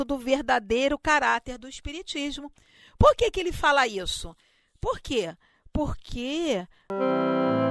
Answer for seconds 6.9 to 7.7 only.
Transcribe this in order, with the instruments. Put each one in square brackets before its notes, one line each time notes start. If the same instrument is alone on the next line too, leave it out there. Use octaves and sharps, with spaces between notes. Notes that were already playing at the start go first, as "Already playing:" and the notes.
Already playing: [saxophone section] G3
E3 C4
A2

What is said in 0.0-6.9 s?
do verdadeiro caráter do Espiritismo. Por que, que ele fala isso? Por quê? Porque